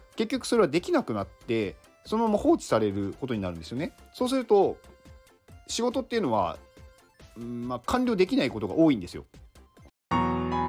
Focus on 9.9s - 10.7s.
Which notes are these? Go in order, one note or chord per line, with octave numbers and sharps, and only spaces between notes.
E2 B2 F#3 A#5 C#6
G#5 B5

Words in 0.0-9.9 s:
結局それはできなくなってそのまま放置されることになるんですよね。そうすると仕事っていうのは、まあ、完了できないことが多いんですよ。